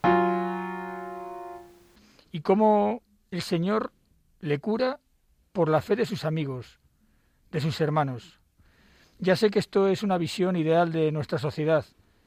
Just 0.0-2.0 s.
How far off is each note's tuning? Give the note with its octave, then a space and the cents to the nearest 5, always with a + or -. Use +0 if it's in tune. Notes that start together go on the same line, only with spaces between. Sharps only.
F#3 +0 F4 +0 G#5 -5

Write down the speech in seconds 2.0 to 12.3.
y cómo el Señor le cura por la fe de sus amigos, de sus hermanos. Ya sé que esto es una visión ideal de nuestra sociedad,